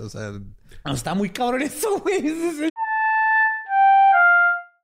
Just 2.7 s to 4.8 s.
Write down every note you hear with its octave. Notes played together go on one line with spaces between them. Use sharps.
A5
G5
F5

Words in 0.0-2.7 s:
O sea, está muy cabrón eso, güey.